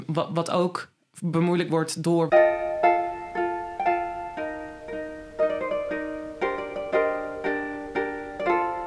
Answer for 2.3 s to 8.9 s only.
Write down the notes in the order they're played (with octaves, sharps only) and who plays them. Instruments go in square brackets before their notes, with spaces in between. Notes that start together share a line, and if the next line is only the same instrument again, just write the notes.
[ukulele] F4 A4 D#5 G5
F4 A4 F5 A5
F4 A4
G5
F4 A4 F5 A5
D#4 A#4
D#4 A#4
D#4 A#4 D#5
D5
C5
D5
D#4 A#4
D4 G4 A#4 C5
D5
D5
D4 G4 A#4 C5 D#5
D4 G4 A#4
D4 G4 A#4
D5
F4 A4 C5